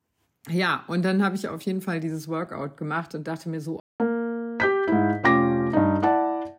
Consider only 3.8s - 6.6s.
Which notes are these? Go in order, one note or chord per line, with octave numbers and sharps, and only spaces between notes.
A#3
G4 G6 B6
G#2 E4
F1 C#4 F4 G5 D6 A#6
G2 D#4
E4 D5 F#5 A5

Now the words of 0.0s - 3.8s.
Ja, und dann habe ich auf jeden Fall dieses Workout gemacht und dachte mir so,